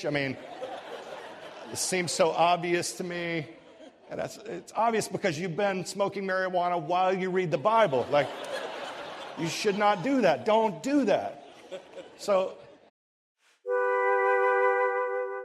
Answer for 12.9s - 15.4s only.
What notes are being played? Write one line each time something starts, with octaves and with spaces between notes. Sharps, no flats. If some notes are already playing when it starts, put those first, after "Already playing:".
G4 B4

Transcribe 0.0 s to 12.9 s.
I mean, it seems so obvious to me. And that's, it's obvious because you've been smoking marijuana while you read the Bible. Like, you should not do that. Don't do that. So,